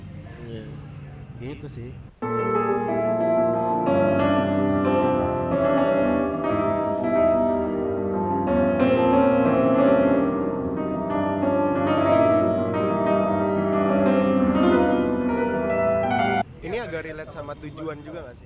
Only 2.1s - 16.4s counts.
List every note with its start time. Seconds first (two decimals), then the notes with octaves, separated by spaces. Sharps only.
2.22 A#2 A4
2.39 G3 A4
2.55 G3 G#4
2.72 A#2
2.88 A#2 E4
3.05 F3
3.20 F3 E4
3.37 A#2
3.53 F3
3.70 D3
3.86 G2 C#4
4.04 G2
4.19 E3 D4
4.36 C3
4.52 G3
4.69 F2
4.85 F3 C4
5.01 C3
5.18 F2
5.34 F2
5.51 E3 C#4
5.64 C#3 D4
5.77 C#4
5.83 G3
6.01 E2
6.17 G3
6.33 E3
6.44 D#4
6.49 G#2 E4
6.66 G#2
6.82 G3
6.98 B2
7.04 E4
7.15 E2 D#4
7.32 E2
7.48 G3
7.65 D#3
7.81 G2
7.98 G2
8.14 F3
8.30 C#3
8.47 E2 C#4
8.63 E2
8.79 A#2 C4
8.97 F3
9.13 F3 C#4
9.29 A#2
9.45 E3 C4
9.62 C#3
9.74 D4
9.78 G3 C#4
9.95 F2
10.11 D#3
10.27 C3
10.44 F#3
10.60 F2
10.77 G3 D#4
10.93 E3
11.09 G2 D4
11.26 G2
11.42 F3 C#4
11.59 D3
11.75 G2 D4
11.87 D#4
11.92 G2
11.97 E4
12.06 D#4
12.09 A#2 E4
12.24 F#3
12.42 F#3
12.57 A#2
12.74 G3 D#4
12.90 E3
13.06 G2 D#4
13.23 G2
13.40 G3
13.56 E3
13.72 G2 D4
13.88 G2 C#4
14.05 F#3 C4
14.22 C#3
14.38 E2
14.47 D4
14.55 E2 D#4
14.63 F4
14.71 F#3 B4
14.87 B2
15.04 E2
15.20 E2
15.29 A#4
15.37 G3 B4
15.53 E3
15.70 A2 E5
15.87 A2
16.02 B2 G5
16.11 F#5
16.19 G3 F5
16.26 F#5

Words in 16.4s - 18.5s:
ini agak relate sama tujuan juga gak sih?